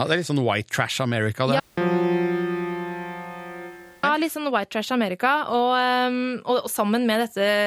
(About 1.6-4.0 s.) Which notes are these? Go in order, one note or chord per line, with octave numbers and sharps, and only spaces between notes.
F3 F#3